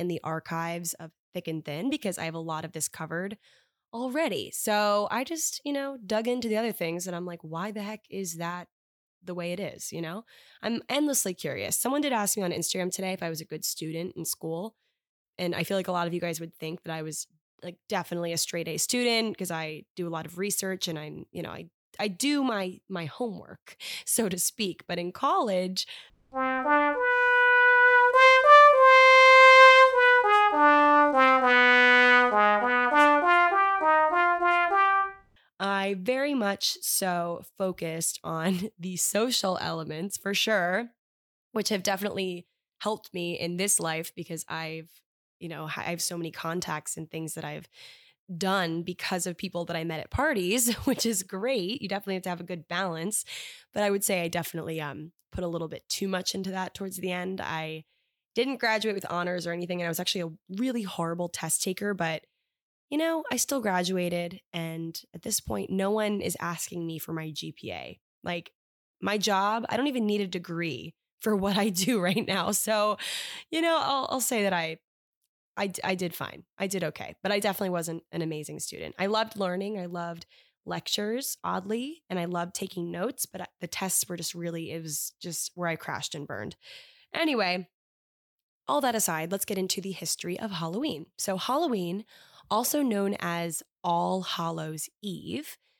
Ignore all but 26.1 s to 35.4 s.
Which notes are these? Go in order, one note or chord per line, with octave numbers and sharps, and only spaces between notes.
C4
D4
B4
C5
D5
C5
B4
G#4
D4
C4
B3
G#3
B3
D4
F4
G4
D#4
F4
F4
G4